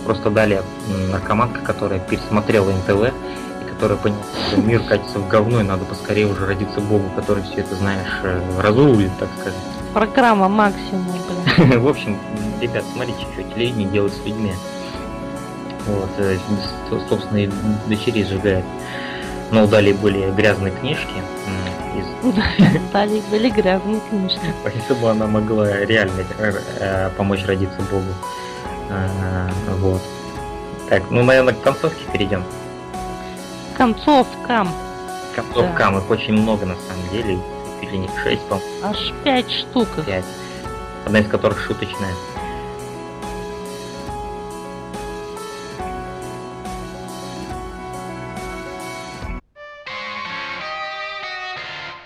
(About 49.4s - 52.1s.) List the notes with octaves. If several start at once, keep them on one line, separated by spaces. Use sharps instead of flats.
D5
G#3 C5 C#6
F3 C#4
G4 D#5
F#4
D2 F4